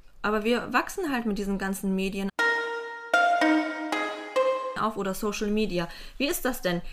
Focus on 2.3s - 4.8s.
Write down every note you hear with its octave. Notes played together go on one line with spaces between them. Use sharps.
A#4
F5
D#4
G#4
C5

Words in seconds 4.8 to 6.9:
auf oder Social Media. Wie ist das denn?